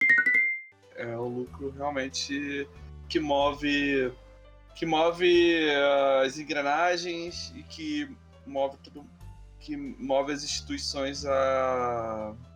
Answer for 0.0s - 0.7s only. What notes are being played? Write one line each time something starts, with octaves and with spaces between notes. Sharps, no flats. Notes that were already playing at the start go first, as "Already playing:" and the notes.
C7
A#6
F#6
B6
C7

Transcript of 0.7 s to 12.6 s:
É o lucro realmente que move que move uh, as engrenagens e que move tudo, que move as instituições a,